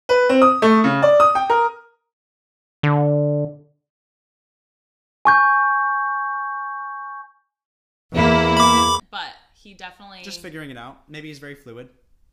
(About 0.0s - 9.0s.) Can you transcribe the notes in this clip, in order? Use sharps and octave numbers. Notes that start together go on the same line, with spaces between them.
B4
C4
D#6
A3
C#3
D5
D#6
G5
A#4
D3
G#5 C#6 G6
E2 A#3 E4
B5 D6